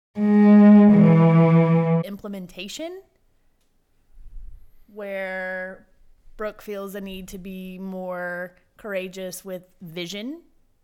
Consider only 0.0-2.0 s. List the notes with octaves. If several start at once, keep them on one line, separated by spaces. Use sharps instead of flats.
G#3
E3